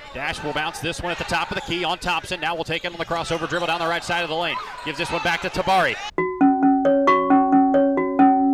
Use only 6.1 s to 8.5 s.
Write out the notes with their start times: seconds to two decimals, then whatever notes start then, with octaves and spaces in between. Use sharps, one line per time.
6.18 F#4
6.41 C#4
6.63 C#4
6.85 C#5
7.07 F#4 C#6
7.30 C#4
7.52 C#4
7.74 C#5
7.97 F#4
8.19 C#4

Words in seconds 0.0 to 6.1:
Dash will bounce this one at the top of the key on Thompson. Now we'll take it on the crossover dribble down the right side of the lane. Gives this one back to Tabari.